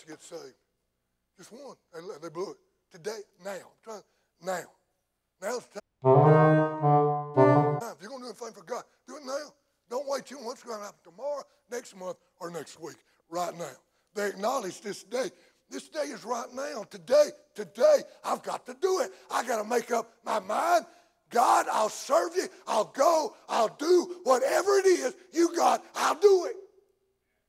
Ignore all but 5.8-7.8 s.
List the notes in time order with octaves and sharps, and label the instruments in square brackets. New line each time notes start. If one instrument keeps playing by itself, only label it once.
[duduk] C3
D3
[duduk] D#3 [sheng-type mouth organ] D#4
[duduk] D3
[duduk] C3 [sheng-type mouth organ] D4
[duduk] D3